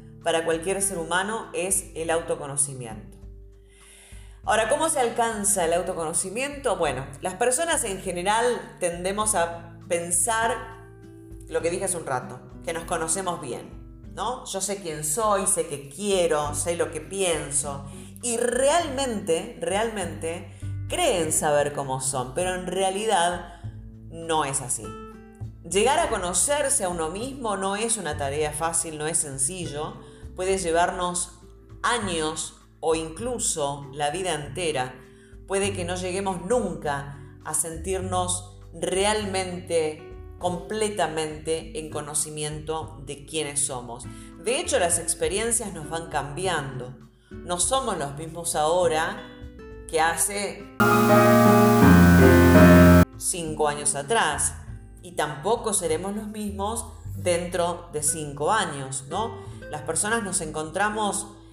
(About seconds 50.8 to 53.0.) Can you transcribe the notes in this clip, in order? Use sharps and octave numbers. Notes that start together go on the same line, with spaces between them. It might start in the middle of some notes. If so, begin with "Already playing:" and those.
Already playing: A#2 G#3 D#6 F6
D#6
A#2 D#5
G#3
F2
C3 F3
F2 D#5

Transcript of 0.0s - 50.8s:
para cualquier ser humano es el autoconocimiento. Ahora, ¿cómo se alcanza el autoconocimiento? Bueno, las personas en general tendemos a pensar lo que dije hace un rato, que nos conocemos bien. ¿no? Yo sé quién soy, sé qué quiero, sé lo que pienso. Y realmente, realmente creen saber cómo son, pero en realidad no es así. Llegar a conocerse a uno mismo no es una tarea fácil, no es sencillo. Puede llevarnos años o incluso la vida entera. Puede que no lleguemos nunca a sentirnos realmente completamente en conocimiento de quiénes somos. De hecho, las experiencias nos van cambiando. No somos los mismos ahora que hace